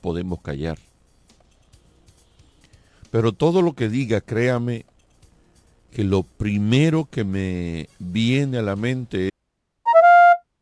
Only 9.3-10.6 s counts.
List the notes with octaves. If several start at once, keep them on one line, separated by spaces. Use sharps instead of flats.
A#5
E5
F5